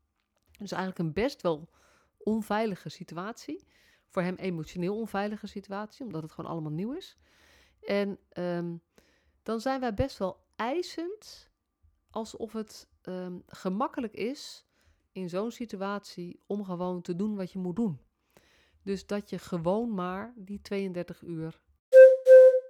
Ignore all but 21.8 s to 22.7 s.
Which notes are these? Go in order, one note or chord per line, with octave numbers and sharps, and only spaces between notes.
C5
C5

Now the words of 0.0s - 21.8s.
Dus eigenlijk een best wel onveilige situatie. Voor hem emotioneel onveilige situatie, omdat het gewoon allemaal nieuw is. En um, dan zijn wij best wel eisend alsof het um, gemakkelijk is in zo'n situatie om gewoon te doen wat je moet doen. Dus dat je gewoon maar die 32 uur